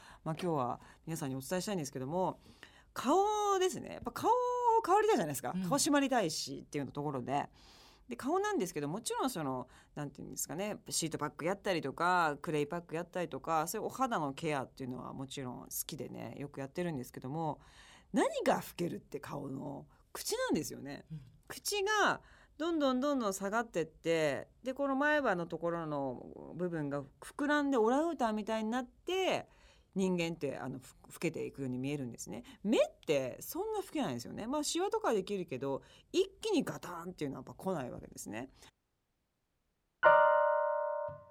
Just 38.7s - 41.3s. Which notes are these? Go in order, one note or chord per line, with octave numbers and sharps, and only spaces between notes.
D5 D#5 A#5 C6 F6 F#6